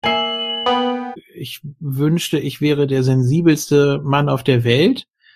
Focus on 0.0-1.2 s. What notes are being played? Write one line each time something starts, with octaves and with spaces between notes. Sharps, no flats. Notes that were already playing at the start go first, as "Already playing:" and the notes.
A#3 E5 G#5 C7 F#7
B3 G5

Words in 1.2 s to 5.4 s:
ich wünschte, ich wäre der sensibelste Mann auf der Welt,